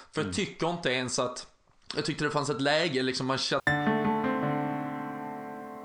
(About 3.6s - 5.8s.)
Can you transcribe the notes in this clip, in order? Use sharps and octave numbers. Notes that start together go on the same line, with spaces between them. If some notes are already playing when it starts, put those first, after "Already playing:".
D3 A6
A3
A3
C4
D3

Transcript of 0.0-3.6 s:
För mm. jag tycker inte ens att jag tyckte det fanns ett läge, liksom, man